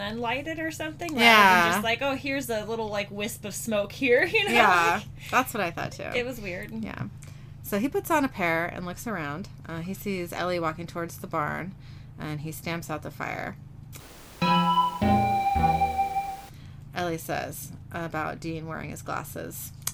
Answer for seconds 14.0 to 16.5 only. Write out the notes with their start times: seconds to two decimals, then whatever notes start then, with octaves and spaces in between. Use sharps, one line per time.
14.42 F3 G#5 B5 E6
15.02 F2 A#2 G#3 G5
15.55 D#2 E3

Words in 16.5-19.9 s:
Ellie says about Dean wearing his glasses,